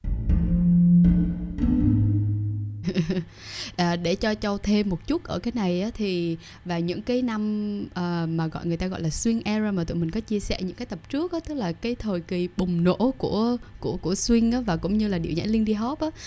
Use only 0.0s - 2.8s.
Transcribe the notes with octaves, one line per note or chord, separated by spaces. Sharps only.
A1
F3
D#4 E4
B3 D4
G#2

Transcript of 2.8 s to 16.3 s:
Dạ. à, để cho châu thêm một chút ở cái này á, thì vào những cái năm uh, mà gọi người ta gọi là swing era mà tụi mình có chia sẻ những cái tập trước á, tức là cái thời kỳ bùng nổ của của của swing á, và cũng như là điệu nhảy Lindy Hop á,